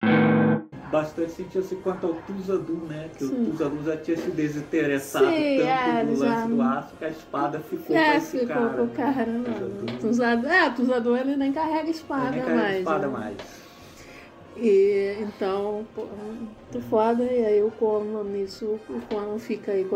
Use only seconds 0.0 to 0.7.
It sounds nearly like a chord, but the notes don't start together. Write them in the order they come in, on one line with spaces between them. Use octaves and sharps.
A2 B3 D#3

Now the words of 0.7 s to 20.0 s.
bastante sentido assim, quanto ao Tuzadu, né? Que Sim. o Tuzadu já tinha se desinteressado Sim, tanto é, no lance já... do aço que a espada ficou é, pra esse ficou cara. Pro cara né? Tuzadu, é, o Tuzadu ele nem carrega espada ele nem carrega mais. espada né? mais. E então, pô, muito foda, e aí o Conan nisso, o Conan fica aí com